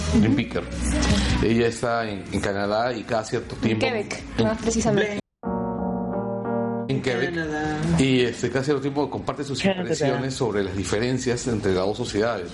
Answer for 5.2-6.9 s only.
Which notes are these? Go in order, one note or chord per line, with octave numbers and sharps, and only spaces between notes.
B1 A#2 F#3 A#3
B1 A#2 F#3 A#3
A#2 G3 A#3
A#2 G3 A#3